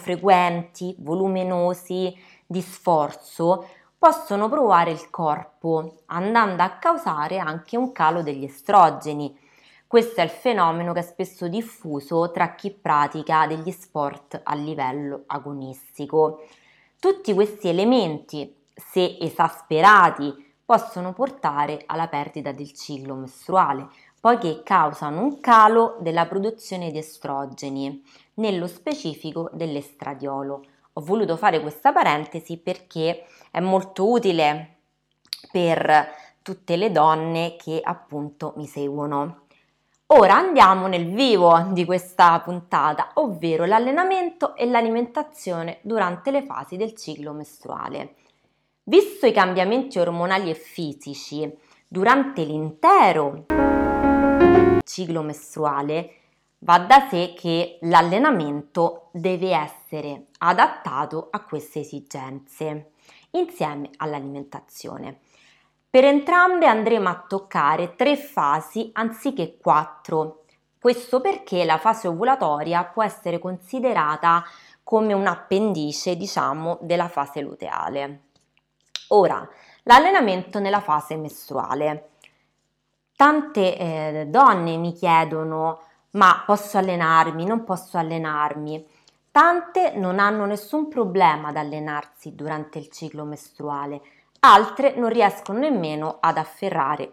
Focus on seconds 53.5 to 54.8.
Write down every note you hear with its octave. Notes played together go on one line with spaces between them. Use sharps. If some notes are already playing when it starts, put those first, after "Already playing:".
Already playing: C#2 G#3 D#4
C#4
C#4
C#4
C#4
G#2 F#3 C#4 F4
F#4